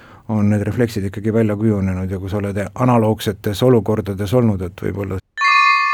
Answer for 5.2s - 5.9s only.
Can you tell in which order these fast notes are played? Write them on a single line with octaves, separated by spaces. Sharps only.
A6 C#6 C7 D6 D#7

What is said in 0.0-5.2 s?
on need refleksid ikkagi välja kujunenud ja kui sa oled analoogsetes olukordades olnud, et võib-olla